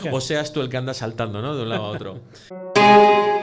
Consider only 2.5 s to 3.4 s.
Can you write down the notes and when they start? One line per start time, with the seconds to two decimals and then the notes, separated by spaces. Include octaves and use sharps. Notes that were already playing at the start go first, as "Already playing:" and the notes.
Already playing: F#3
2.76 G#3 G#4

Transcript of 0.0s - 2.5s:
O seas tú el que anda saltando, ¿no? De un lado a otro.